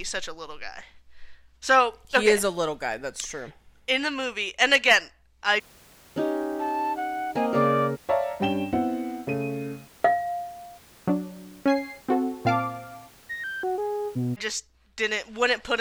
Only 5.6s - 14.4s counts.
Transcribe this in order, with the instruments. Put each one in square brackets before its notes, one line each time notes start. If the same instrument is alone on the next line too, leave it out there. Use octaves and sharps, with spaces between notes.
[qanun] C#4 D#4 G4
[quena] A5
F#5
[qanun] A#3 C4 D#5 [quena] G#5
[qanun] C#3 A#3 A#4 [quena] D5
[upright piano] C#5 D5 E5 F5 A5 A#5
G2 G3 C#4 G5 E7 G7
B3 C4 E4 F#5
C#3 A3 D#7
[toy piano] F5
[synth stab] F#3 D4
C#4 G#5 C7
C4 F#4 A4
A#2 C4 F5 A5 D6
[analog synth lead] A#6
G6
F#4
G#4
B2